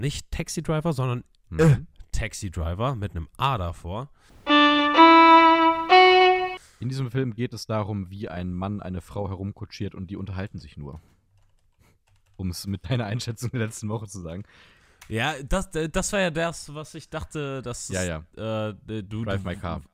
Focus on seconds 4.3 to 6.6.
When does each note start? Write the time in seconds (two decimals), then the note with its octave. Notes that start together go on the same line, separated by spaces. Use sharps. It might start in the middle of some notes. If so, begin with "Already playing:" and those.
4.48 D4
4.95 E4
5.90 F#4